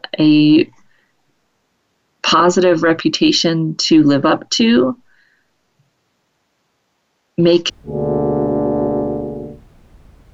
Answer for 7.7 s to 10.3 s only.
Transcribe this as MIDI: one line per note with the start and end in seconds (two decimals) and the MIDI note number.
7.86 9.54 38
7.86 9.54 47
7.86 9.54 50
7.86 9.54 58
7.86 9.54 68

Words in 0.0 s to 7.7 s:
a positive reputation to live up to. Make